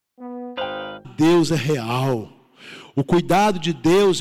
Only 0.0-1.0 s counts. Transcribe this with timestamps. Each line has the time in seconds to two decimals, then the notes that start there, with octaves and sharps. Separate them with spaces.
0.19 B3
0.57 G#1 D#4 B4 C5 F5 G5